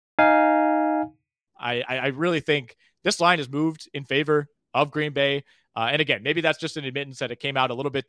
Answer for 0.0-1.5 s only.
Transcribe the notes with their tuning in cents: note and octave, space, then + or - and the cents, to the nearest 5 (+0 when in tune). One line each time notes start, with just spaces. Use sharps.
D#4 +0 F5 -5 G#5 +0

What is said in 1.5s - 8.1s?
I, I really think this line has moved in favor of Green Bay. Uh, and again, maybe that's just an admittance that it came out a little bit